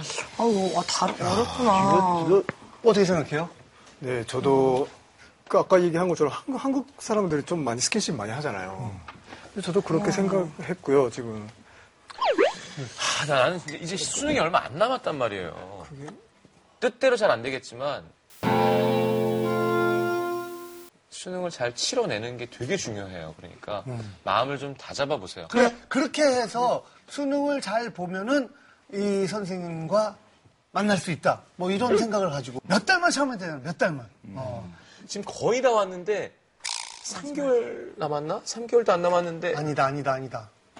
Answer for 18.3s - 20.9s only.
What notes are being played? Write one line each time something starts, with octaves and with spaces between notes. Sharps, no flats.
F2 B2 A3 A#3
F4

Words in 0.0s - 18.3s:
아우 와, 다 어렵구나. 이거 어떻게 생각해요? 네, 저도 그 아까 얘기한 것처럼 한국, 한국 사람들이 좀 많이 스킨십 많이 하잖아요. 근데 저도 그렇게 생각했고요, 지금. 아, 나는 이제- 이제 수능이 얼마 안 남았단 말이에요. 뜻대로 잘안 되겠지만